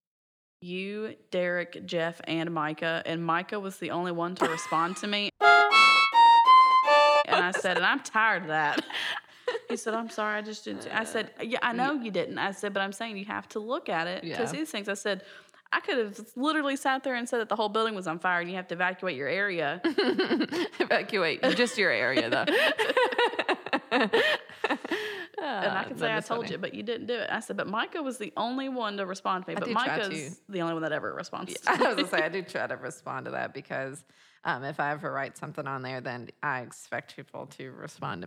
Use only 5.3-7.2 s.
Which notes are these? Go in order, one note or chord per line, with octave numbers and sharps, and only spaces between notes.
G#4 F5
C#6 E6
A#5
C6
D5 A5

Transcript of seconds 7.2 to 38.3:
And I said, and I'm tired of that. He said, I'm sorry, I just didn't. I said, yeah, I know you didn't. I said, but I'm saying you have to look at it to Yeah. see these things. I said, I could have literally sat there and said that the whole building was on fire and you have to evacuate your area. Evacuate just your area though. And I can say I told you, but you didn't do it. I said, but Micah was the only one to respond to me. But do try Micah's the only one that ever responds to I was gonna say I do try to respond to that because um, if I ever write something on there, then I expect people to respond to